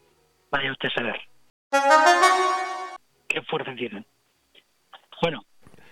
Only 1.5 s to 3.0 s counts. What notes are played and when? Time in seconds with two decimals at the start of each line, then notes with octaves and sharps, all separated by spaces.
1.73 C#4
1.90 D#4
2.06 F4
2.22 F#4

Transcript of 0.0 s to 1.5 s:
Vaya usted a saber